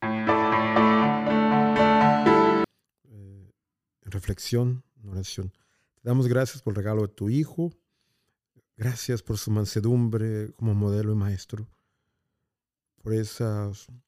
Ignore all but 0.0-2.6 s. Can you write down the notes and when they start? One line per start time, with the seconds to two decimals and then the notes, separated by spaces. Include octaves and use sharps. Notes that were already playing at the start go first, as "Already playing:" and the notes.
0.02 A2
0.27 A3 E4 A4 D5
0.52 A2
0.76 A3 E4 A4 D5
1.02 D3
1.26 A3 D4
1.52 D3
1.76 A3 D4
2.01 D3
2.26 G3 E4 A4